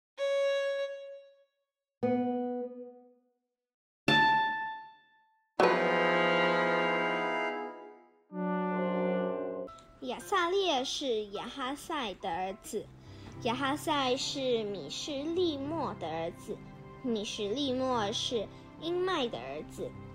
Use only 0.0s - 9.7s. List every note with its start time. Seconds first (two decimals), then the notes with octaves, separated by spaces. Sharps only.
0.18 C#5
2.03 B3
4.08 A5
5.60 F3 F#3 B3 D#4 E4 G#4 B4 F5
8.32 F#3 D4
8.73 A#1 F#2 C5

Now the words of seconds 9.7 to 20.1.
亚撒列是亚哈赛的儿子，亚哈赛是米示利莫的儿子，米示利莫是英麦的儿子，